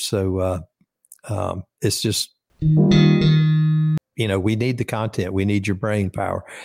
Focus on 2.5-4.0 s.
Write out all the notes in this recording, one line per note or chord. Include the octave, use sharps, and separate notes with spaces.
D#3
G3 A#3 F4
D#3
D#3